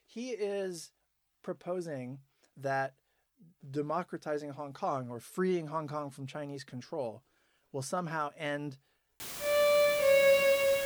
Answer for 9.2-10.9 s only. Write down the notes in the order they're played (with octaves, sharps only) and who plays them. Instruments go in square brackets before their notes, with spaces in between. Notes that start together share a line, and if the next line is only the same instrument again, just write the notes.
[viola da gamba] D5
C#5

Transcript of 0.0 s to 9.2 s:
He is proposing that democratizing Hong Kong or freeing Hong Kong from Chinese control will somehow end